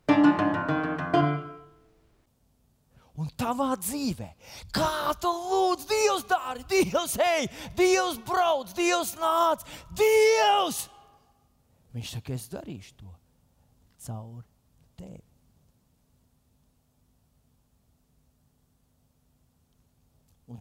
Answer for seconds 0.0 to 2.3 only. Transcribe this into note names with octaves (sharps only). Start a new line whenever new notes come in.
G#2 D4
F3 D4
G#2
F2
D#3
F2
F2
D3 F4